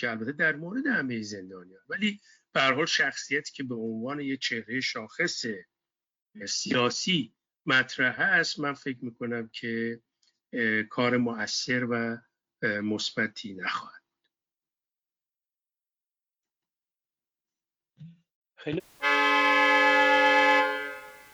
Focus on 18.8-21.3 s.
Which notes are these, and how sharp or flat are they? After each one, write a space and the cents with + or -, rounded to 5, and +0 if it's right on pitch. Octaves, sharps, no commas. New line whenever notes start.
D4 -45 G#4 +40 C5 +0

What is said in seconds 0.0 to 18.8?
که البته در مورد همه زندانیان ولی به شخصیتی که به عنوان یه چهره شاخص سیاسی مطرح است من فکر می‌کنم که کار مؤثر و مثبتی نخواهد خیلی